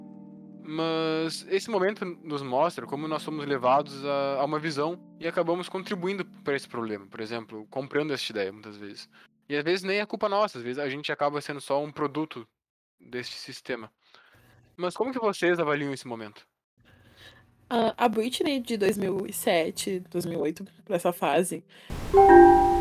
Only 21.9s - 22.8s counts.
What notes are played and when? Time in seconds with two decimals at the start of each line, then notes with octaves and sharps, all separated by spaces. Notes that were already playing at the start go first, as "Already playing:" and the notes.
22.14 G4 G5
22.29 D4 F4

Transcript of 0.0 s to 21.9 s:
Mas esse momento nos mostra como nós somos levados a, a uma visão e acabamos contribuindo para esse problema. Por exemplo, comprando essa ideia muitas vezes. E às vezes nem é culpa nossa, às vezes a gente acaba sendo só um produto deste sistema. Mas como que vocês avaliam esse momento? Uh, a Britney de 2007, 2008, para essa fase,